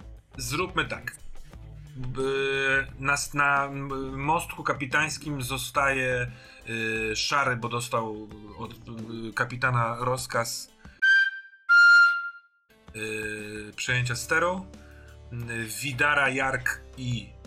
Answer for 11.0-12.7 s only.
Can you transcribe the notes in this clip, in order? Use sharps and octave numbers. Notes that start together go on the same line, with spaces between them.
G6
F6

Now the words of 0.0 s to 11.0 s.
Zróbmy tak. Na, na mostku kapitańskim zostaje y, szary, bo dostał od y, kapitana rozkaz